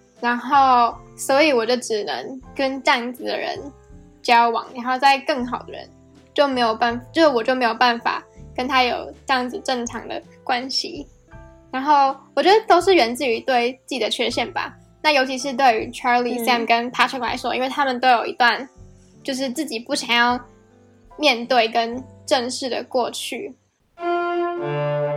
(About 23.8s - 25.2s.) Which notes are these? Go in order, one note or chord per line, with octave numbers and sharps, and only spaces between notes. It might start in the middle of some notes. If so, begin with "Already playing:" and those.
F4
D3